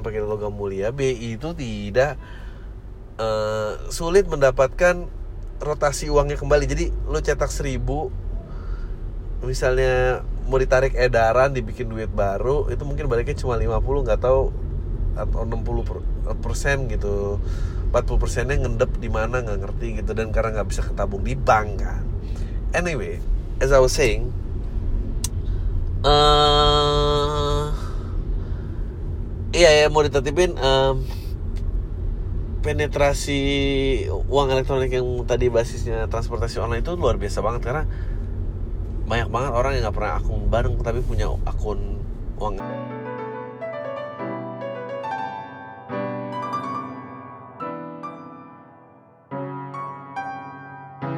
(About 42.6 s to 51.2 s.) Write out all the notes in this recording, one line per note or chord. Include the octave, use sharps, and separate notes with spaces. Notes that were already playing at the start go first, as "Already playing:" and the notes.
Already playing: B2 A3 D4 A5
C#5
A4
B4
A4
B4
E5
D5
C#5
D5
B2 G3 C#4 E4
C#5
B4
C#5
A5
G5
A5
B2 G3 D4
B5
D6
D6
C#6
D6
E3 B3 D4 E6
D6
C#3 F#3 C#4
C#6
G5
C#3 E3